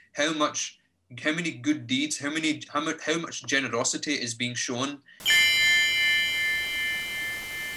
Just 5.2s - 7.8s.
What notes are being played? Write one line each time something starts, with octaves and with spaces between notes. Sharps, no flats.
A6 C7 D7 F#7 G7